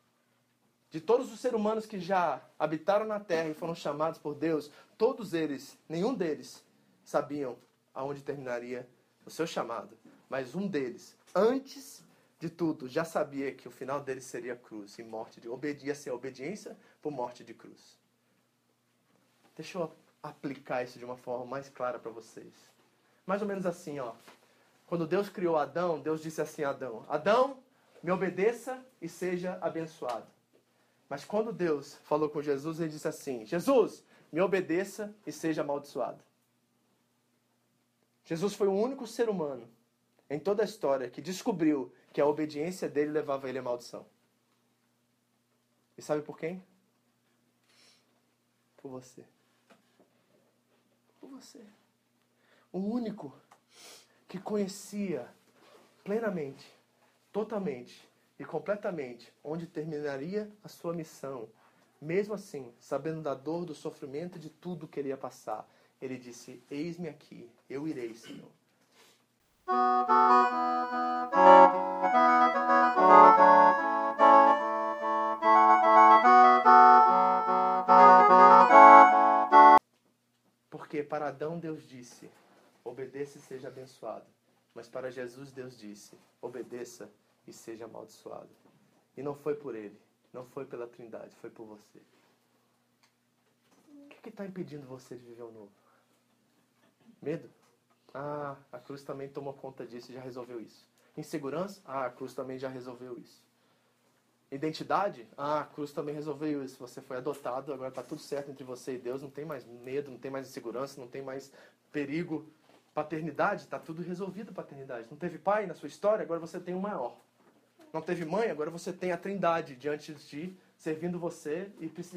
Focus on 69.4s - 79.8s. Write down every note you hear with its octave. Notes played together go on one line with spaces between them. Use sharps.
B3 F#4
B3 F#4 A4
B4
B3 E4
B3 E4
F#3 C#4 E4 C#5
D5
F#3 C#4 E4
F#5
B3 E4 E5
F#5
E5
B3 E4 C#5
C#5
B4
F#3 A3 D4 F#4
G#4
A4
F#3 A3 D4 F#4 C#5
A3 C#4 E4
A3 C#4 E4 D5
C#5
D5
A3 E4
A3 E4
A3 E4 E5
F#5
F#5
A3 E4 E5
F#5
E5
B3 F#4 F#5
E5
B3 F#4 A4
F#3 B3 F#4
F#3 B3 F#4
F#3 B3 F#4 A4
G#4
F#4
G#4
F#3 B3 F#4
G#4
A4
B4
A3 C#4 E4 F#5
A3 C#4 E4
A3 D4 F#4 E5